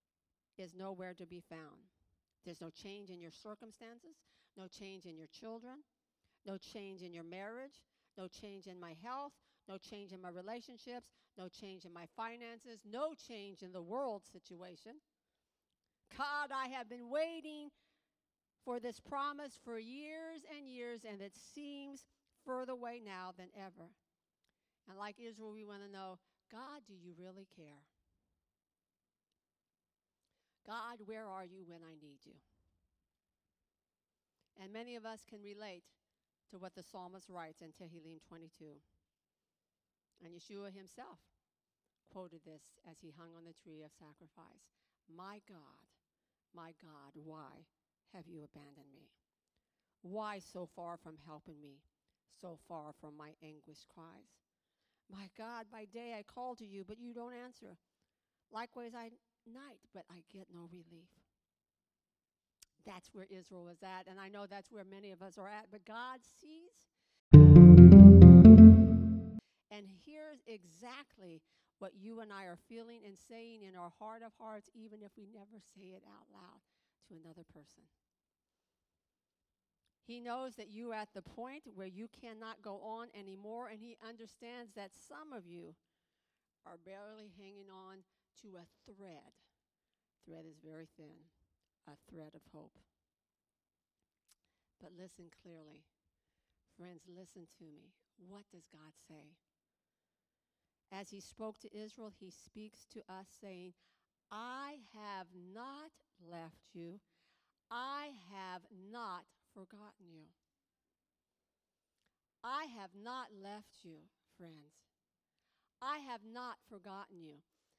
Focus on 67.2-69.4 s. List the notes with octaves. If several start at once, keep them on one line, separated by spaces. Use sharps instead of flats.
F2 D3
F2 F3
C3 F3
G3
F2
C3 F3
F2 A3
A3